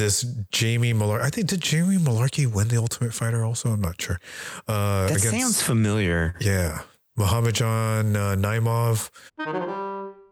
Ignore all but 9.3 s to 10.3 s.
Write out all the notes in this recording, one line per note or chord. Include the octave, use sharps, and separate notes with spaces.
D#4
D#3
F#3
F3
G3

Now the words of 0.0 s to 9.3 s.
this Jamie Mullarkey. I think did Jamie Mullarkey win the Ultimate Fighter? Also, I'm not sure. Uh, that against, sounds familiar. Yeah, Muhammadjon uh, Naimov